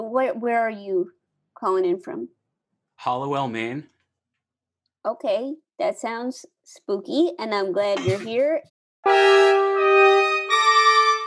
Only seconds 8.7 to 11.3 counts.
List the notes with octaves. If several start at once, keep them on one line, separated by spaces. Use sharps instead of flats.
G4 A#4 E5 G#5
D#5 D#6
A4 D6 A#6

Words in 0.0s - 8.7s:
where where are you calling in from? Hallowell, Maine. Okay, that sounds spooky, and I'm glad you're here.